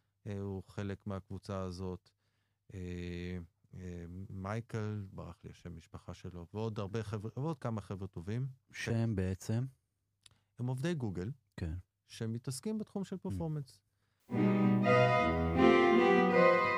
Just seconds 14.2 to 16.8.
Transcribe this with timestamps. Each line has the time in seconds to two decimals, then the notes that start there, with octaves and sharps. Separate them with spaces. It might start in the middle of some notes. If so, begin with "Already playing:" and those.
14.30 B2 G3 G#3 D#4
14.83 B2 B4 D#5 F5
15.21 E2
15.57 A3 C4 F4 G4
15.95 F#3 B3 G4
16.30 F3 B4 C5 D#5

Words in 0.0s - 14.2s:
הוא חלק מהקבוצה הזאת. אה, אה, מייקל, ברח לי השם משפחה שלו, ועוד הרבה חבר'ה, ועוד כמה חבר'ה טובים. שהם בעצם, הם עובדי גוגל, כן. שמתעסקים בתחום של פרפורמנס.